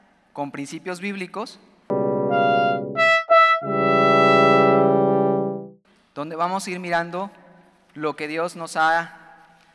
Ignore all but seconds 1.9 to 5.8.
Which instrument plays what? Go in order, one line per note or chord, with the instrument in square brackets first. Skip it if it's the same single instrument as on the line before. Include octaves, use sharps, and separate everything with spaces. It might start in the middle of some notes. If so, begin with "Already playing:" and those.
Already playing: [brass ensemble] C#2 B2 G3
F5
E5
E5
C#2 C#3 E3 G3 E5